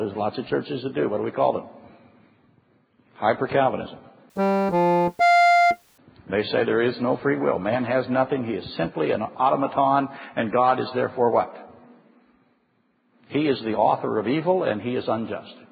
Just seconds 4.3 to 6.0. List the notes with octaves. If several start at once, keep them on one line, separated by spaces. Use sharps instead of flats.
G3
F3
F5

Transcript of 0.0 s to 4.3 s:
There's lots of churches that do. What do we call them? Hyper Calvinism.